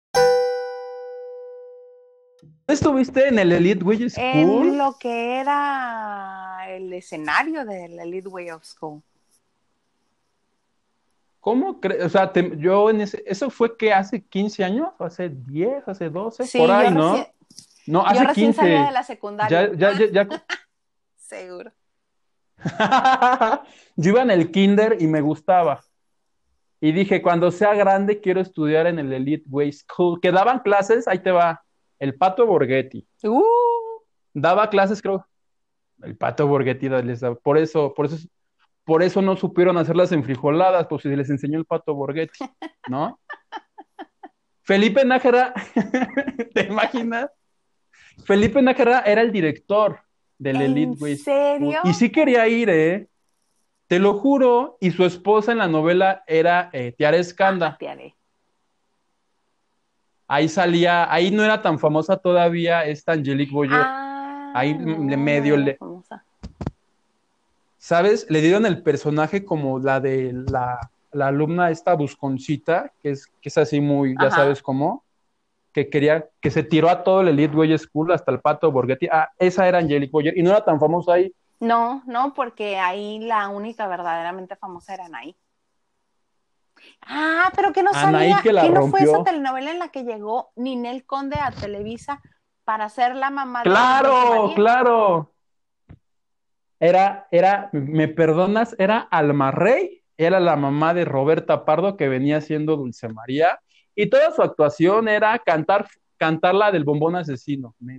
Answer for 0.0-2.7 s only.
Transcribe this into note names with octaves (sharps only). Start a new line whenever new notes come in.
B4 G5